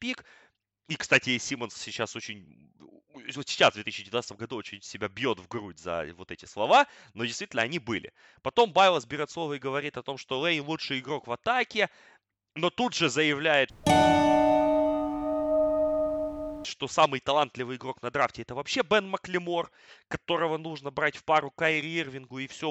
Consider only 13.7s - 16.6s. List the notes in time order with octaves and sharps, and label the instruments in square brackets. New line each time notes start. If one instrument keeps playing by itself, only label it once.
[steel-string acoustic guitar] D4 F#5 [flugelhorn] D#5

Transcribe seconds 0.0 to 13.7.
пик. И, кстати, Симмонс сейчас очень, сейчас, в 2019 году, очень себя бьет в грудь за вот эти слова, но действительно они были. Потом Байлос берет слово и говорит о том, что Лейн лучший игрок в атаке, но тут же заявляет,